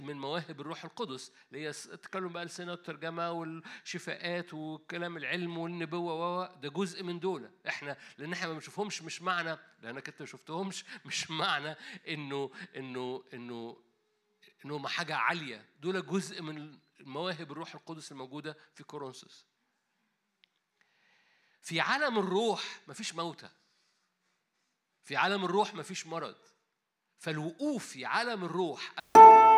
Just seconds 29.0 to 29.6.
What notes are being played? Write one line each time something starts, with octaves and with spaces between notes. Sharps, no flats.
A4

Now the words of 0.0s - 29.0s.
من مواهب الروح القدس اللي هي التكلم بألسنة والترجمة والشفاءات وكلام العلم والنبوة ده جزء من دول. إحنا لأن إحنا ما بنشوفهمش مش معنى لأنك أنت ما شفتهمش مش معنى إنه إنه إنه إنهم حاجة عالية. دول جزء من مواهب الروح القدس الموجودة في كورنثوس. في عالم الروح مفيش موتى. في عالم الروح مفيش مرض. فالوقوف في عالم الروح